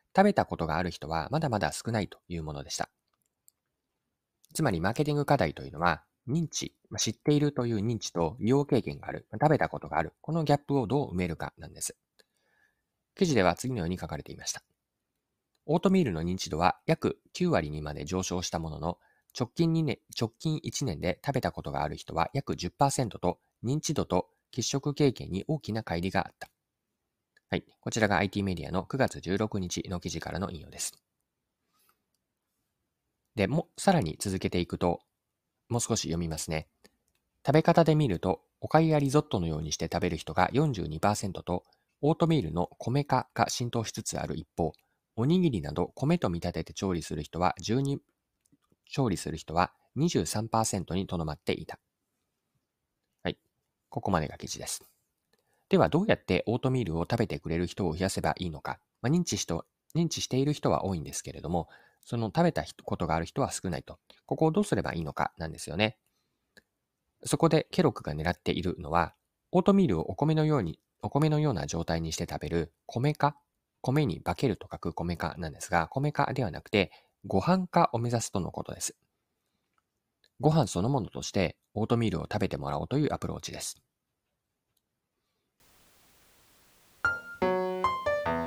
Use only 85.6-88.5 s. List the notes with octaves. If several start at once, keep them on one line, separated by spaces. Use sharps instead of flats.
F6
F#3
C6
D5
E2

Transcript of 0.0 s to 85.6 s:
食べたことがある人はまだまだ少ないというものでした。つまり、マーケティング課題というのは、認知、知っているという認知と利用経験がある、食べたことがある、このギャップをどう埋めるかなんです。記事では次のように書かれていました。オートミールの認知度は約9割にまで上昇したものの、直近2年、直近1年で食べたことがある人は約10%と、認知度と喫食経験に大きな乖離があった。はい。こちらが IT メディアの9月16日の記事からの引用です。で、も、さらに続けていくと、もう少し読みますね。食べ方で見ると、おかゆやリゾットのようにして食べる人が42%と、オートミールの米化が浸透しつつある一方、おにぎりなど米と見立てて調理する人は12、調理する人は23%にとどまっていた。はい。ここまでが記事です。では、どうやってオートミールを食べてくれる人を増やせばいいのか。まあ、認知しと、認知している人は多いんですけれども、その食べたことがある人は少ないと。ここをどうすればいいのかなんですよね。そこでケロクが狙っているのは、オートミールをお米のように、お米のような状態にして食べる米化米に化けると書く米化なんですが、米化ではなくて、ご飯化を目指すとのことです。ご飯そのものとしてオートミールを食べてもらおうというアプローチです。